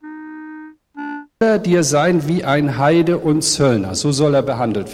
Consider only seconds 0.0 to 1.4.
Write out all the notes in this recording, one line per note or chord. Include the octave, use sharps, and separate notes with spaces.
D#4
D4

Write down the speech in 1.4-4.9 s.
er dir sein wie ein Heide und Zöllner. So soll er behandelt